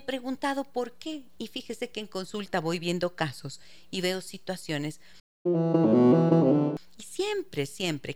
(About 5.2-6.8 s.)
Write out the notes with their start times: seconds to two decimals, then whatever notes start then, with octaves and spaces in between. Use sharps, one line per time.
5.45 F3
5.54 E3
5.74 E3
5.84 A2
5.93 B2
6.12 E3
6.31 E3
6.43 C3
6.51 D3